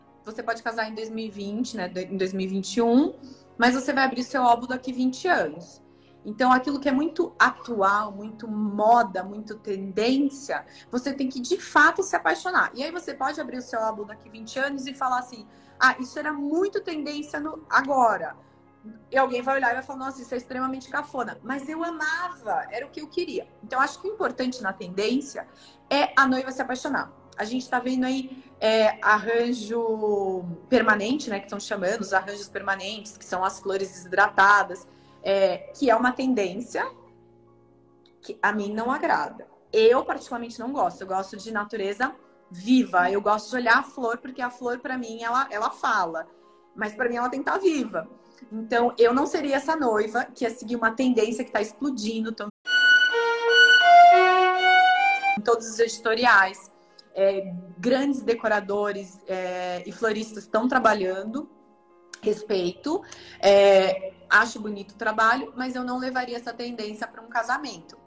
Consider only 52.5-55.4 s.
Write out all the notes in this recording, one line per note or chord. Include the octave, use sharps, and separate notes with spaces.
F#6
A#4
F#6
F5
F#4
F#5
G5